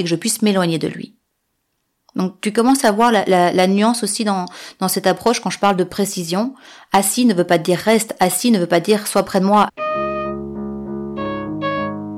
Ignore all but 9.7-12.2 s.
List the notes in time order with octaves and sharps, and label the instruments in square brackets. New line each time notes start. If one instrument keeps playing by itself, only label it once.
[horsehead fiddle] D#5
[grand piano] C#2
C#2
C#2
C#2
[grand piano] G#2 [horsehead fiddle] C#5
[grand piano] D#3
[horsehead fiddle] C#5
[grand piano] G#2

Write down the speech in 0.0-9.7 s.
que je puisse m'éloigner de lui. Donc tu commences à voir la, nuance aussi dans, dans cette approche quand je parle de précision. Assis ne veut pas dire reste, assis ne veut pas dire sois près de moi,